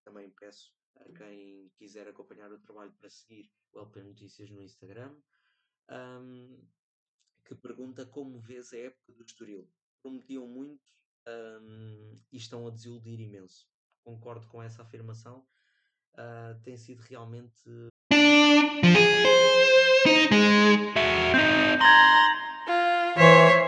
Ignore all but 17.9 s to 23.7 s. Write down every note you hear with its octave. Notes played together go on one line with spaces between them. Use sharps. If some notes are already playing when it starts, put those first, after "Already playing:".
D4
F3
G#4
C5
D#4
G#3
F#4 E5
C4 D#4 G6
A#5 C6 G#6 A6 F#7
F4
E3 C5 C#5 E5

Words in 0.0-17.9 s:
Também peço a quem quiser acompanhar o trabalho para seguir o LP Notícias no Instagram, um, que pergunta como vês a época do Estoril. Prometiam muito um, e estão a desiludir imenso. Concordo com essa afirmação. Uh, tem sido realmente